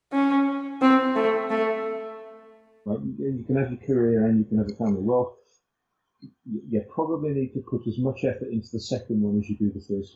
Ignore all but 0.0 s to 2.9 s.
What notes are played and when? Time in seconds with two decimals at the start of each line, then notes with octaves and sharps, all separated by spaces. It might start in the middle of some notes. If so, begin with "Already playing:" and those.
0.12 C#4
0.81 C4
1.16 A3
1.50 A3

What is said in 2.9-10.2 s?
Right? You, you can have your career and you can have a family. Well, you probably need to put as much effort into the second one as you do the first